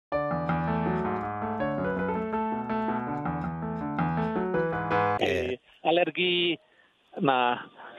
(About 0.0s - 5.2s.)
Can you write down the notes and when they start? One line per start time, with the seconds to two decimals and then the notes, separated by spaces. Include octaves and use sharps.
0.12 D3 D5
0.31 E2
0.49 E2
0.68 A3
0.86 F#3
1.05 G#2
1.23 G#2
1.42 A3
1.59 D3 C#5
1.78 F#2
1.84 B4
1.96 F#2 B4
2.08 A4
2.15 A3
2.33 A3 A4
2.52 B2
2.69 A3
2.88 B2
3.07 D3
3.25 E2
3.44 E2
3.62 A3
3.81 D3
3.99 E2
4.17 A3
4.36 F#3
4.54 E3 B4
4.72 G#2 B4
4.91 G#2 B4